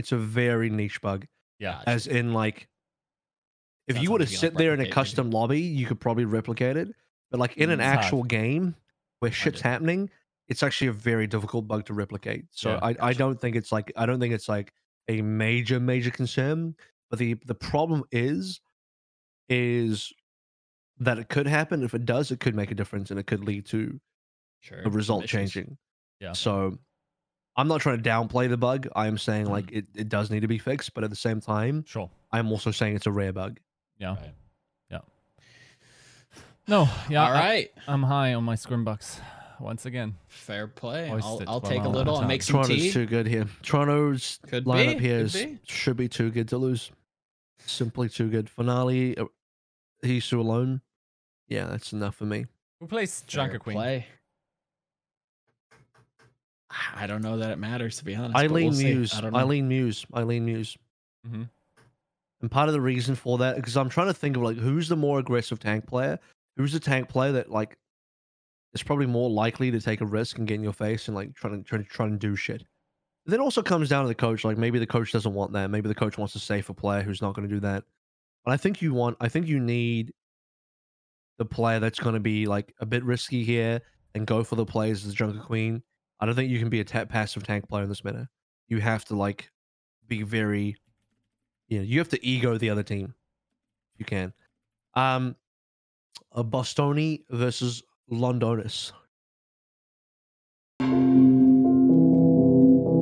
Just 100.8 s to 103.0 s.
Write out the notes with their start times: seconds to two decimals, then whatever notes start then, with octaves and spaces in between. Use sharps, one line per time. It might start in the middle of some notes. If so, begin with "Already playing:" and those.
Already playing: C3
100.92 F4
101.15 C3
101.40 C3
101.64 F4
101.89 E3
102.13 E3
102.37 C3
102.61 C3
102.86 E3